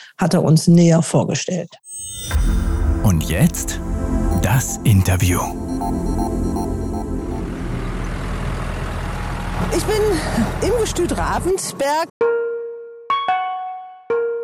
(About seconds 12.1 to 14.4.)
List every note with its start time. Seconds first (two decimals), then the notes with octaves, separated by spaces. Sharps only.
12.21 A#4
13.10 C#6
13.28 F#5
14.10 A#4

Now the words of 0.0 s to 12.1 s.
hat er uns näher vorgestellt. Und jetzt das Interview. Ich bin im Gestüt Ravensberg.